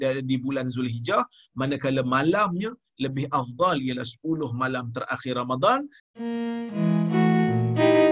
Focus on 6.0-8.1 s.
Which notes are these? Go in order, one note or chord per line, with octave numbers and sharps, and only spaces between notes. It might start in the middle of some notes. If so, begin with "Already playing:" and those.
A#3
E3 G#3
E3 A3 F#4
A#2
D#4 E4 G4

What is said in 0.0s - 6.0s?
di bulan Zulhijjah, manakala malamnya lebih afdal ialah 10 malam terakhir Ramadan.